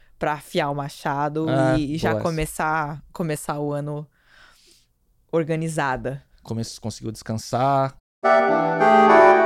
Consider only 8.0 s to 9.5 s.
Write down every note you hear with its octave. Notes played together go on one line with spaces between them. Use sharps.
A#3 G4 D5 E5 F#5
E3 D4
A3 G4 G#4 G5
E4 F#4 D5 F#5 G5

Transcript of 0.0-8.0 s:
para afiar o machado ah, e, e já começar começar o ano organizada conseguiu descansar,